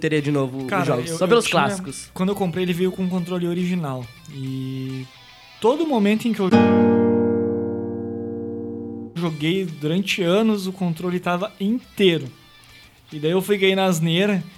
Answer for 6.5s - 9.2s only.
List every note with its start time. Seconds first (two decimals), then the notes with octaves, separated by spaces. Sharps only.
6.51 G2 A#2 A#3 D5 D#5 G#5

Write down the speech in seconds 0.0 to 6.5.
teria de novo Cara, os jogos. eu- Só pelos tinha- clássicos. Quando eu comprei, ele veio com um controle original. E todo momento em que eu